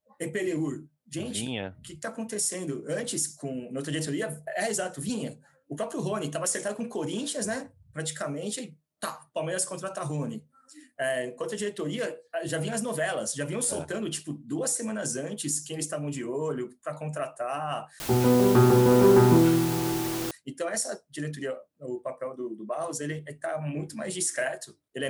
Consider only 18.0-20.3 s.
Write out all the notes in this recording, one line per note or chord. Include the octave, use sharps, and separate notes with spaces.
B2
B3
G3
B2
B2
B3
G3
B2
E3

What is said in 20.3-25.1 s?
Então, essa diretoria, o papel do, do Barros, ele está muito mais discreto, ele é,